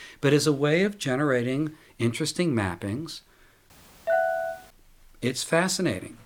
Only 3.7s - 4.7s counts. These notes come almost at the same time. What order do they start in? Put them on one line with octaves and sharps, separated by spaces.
E5 F#6 F#5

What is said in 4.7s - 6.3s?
it's fascinating.